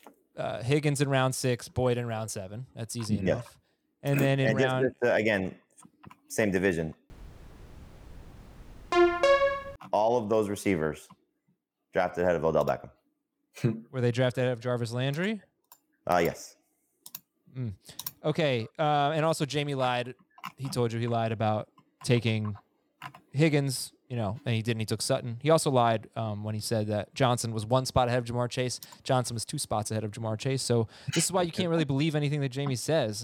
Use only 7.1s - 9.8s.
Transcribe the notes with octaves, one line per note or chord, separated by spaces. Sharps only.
F4
C#5